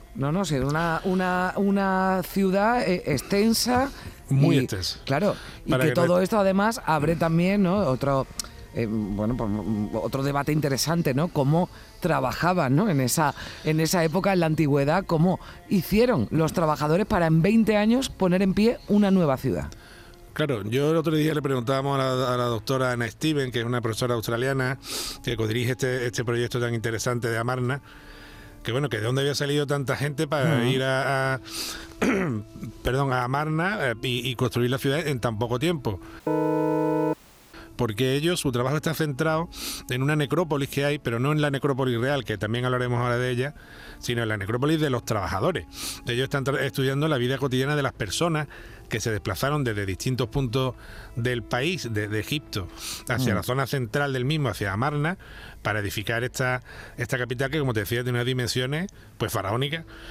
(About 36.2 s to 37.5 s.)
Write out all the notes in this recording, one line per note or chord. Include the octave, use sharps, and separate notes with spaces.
D#3 D#4 A4 B4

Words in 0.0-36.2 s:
No, no, sí, una, una, una ciudad eh, extensa. Muy y- extensa. Claro, y Para que, que todo esto además abre también, ¿no? Otro. eh, bueno, pues mm, otro debate interesante, ¿no? Cómo trabajaban, ¿no? En esa, en esa época, en la antigüedad, cómo hicieron los trabajadores para en 20 años poner en pie una nueva ciudad. Claro, yo el otro día le preguntábamos a la, a la doctora Ana Steven, que es una profesora australiana que codirige este, este proyecto tan interesante de Amarna, que bueno, que de dónde había salido tanta gente para ir a, a- perdón, a Amarna eh, y, y construir la ciudad en tan poco tiempo.